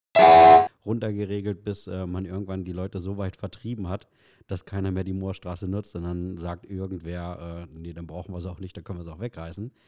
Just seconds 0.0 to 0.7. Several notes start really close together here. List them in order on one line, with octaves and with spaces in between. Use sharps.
E5 G#4 F#5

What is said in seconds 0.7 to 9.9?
runtergeregelt, bis äh, man irgendwann die Leute so weit vertrieben hat, dass keiner mehr die Moorstraße nutzt. Und dann sagt irgendwer, äh, nee, dann brauchen wir es auch nicht, dann können wir es auch wegreißen,